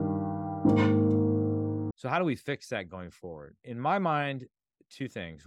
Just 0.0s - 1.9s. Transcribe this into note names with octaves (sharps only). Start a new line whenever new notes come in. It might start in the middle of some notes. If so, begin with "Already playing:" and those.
Already playing: G2 D#3 G3
G#2 D#3 A#3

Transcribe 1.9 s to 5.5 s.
So how do we fix that going forward? In my mind two things.